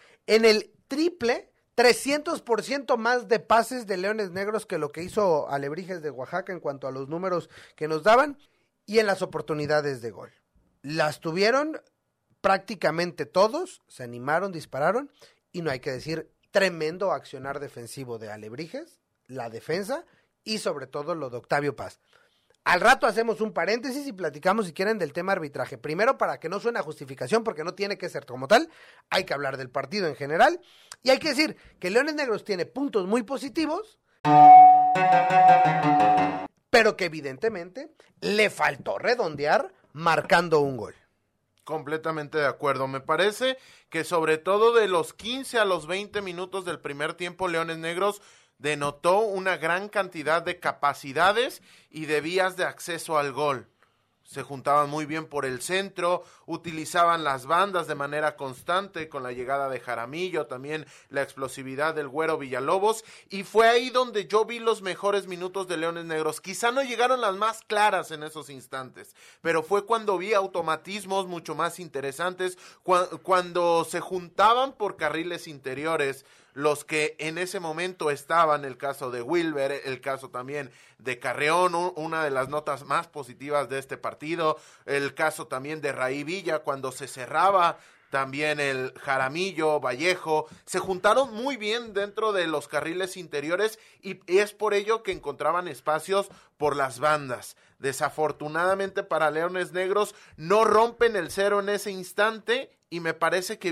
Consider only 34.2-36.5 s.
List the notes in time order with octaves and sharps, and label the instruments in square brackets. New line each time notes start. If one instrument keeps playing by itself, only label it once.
[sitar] D3
F#3
F3
F#3
F3
D#3
D3
G#2
F#2